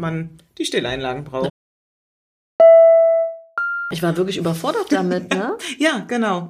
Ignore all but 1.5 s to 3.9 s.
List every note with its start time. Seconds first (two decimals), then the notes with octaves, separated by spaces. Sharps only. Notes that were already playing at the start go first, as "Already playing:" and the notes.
2.60 E5
3.58 F6